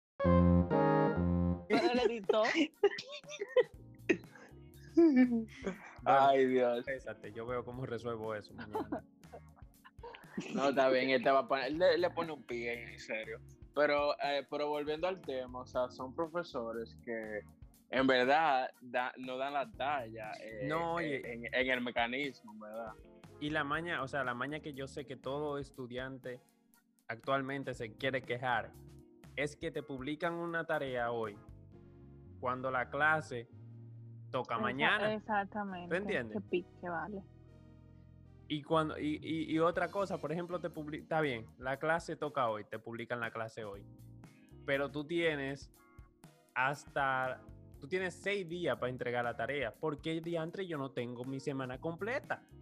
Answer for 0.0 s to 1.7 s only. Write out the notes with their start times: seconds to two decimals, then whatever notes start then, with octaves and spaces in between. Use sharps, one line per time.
0.20 C#5
0.24 F2 C5
0.70 D#3 G#3 C#4 A#4
1.16 F2